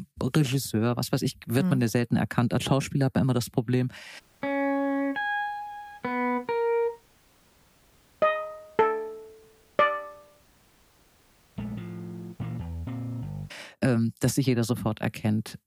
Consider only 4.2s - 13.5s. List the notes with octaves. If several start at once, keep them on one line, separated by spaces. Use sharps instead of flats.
C#4
G#5
B3
A#4
D#5
A4
D5
A#1 G#3 A3
A2 F3
A#2 E3 G#3 A#3
E2
A#2 C4
G1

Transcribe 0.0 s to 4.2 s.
Regisseur, was weiß ich, wird man mhm. ja selten erkannt. Als Schauspieler hat man immer das Problem,